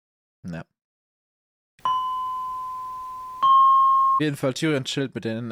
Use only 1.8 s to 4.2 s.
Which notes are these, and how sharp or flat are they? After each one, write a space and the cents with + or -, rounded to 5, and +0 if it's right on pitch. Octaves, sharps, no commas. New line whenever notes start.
C6 -40
C6 +45